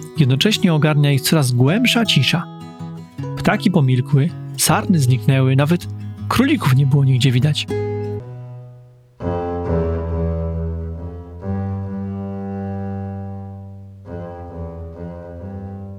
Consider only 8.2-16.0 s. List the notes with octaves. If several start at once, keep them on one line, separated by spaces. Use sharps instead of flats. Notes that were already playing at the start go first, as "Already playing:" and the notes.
Already playing: B2
F2
E2
E2
E2
F2
G2
G2
F2
E2
F2
G2